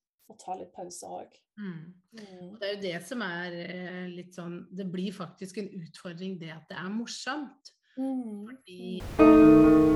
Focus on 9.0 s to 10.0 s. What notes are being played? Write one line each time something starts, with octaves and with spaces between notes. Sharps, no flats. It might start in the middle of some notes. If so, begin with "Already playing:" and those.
A3 D#4
D#3
D#3